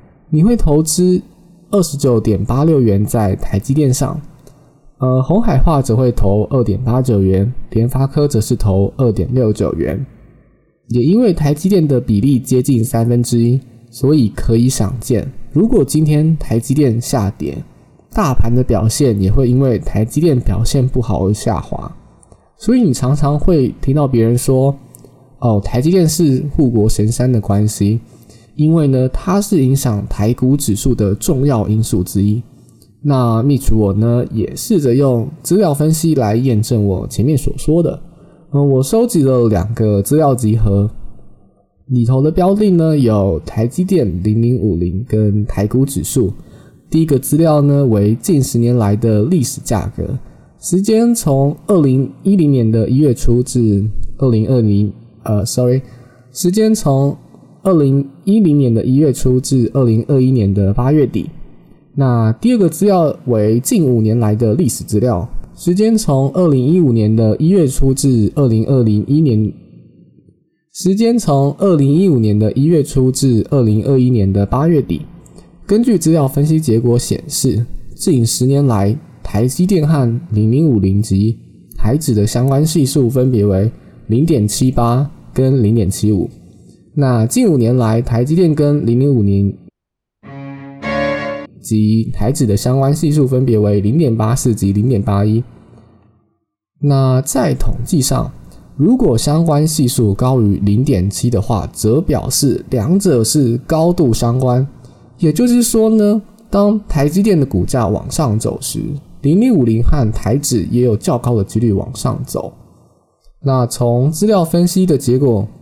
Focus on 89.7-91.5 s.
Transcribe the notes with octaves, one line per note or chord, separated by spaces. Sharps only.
C#3
D2 A2 D3 D4 C#5 F5